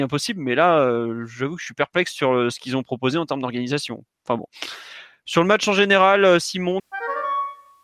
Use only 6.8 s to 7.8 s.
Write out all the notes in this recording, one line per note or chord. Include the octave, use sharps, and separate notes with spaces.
G5
A#4
C#5
D5
C#6